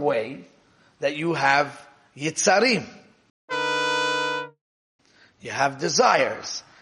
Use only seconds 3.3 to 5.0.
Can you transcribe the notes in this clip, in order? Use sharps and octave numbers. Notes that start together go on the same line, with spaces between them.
D3 D#4 A#4 B4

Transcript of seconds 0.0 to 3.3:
way that you have yitzarim.